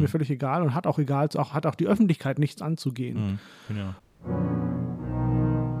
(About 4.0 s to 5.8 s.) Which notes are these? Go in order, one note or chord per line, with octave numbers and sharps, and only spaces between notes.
F2 A#2 D3 F#3 B3 C#4
B2
B1 B2 D#3 F3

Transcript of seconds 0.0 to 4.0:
mir völlig egal und hat auch egal, auch, hat auch die Öffentlichkeit nichts anzugehen. Mhm, genau.